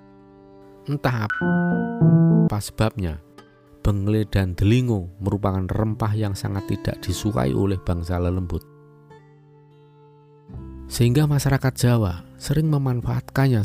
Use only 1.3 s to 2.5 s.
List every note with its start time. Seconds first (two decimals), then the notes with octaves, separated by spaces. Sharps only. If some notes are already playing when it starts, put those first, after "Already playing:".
Already playing: E6 F#6
1.41 F3
1.72 A#3
2.01 E3
2.30 A3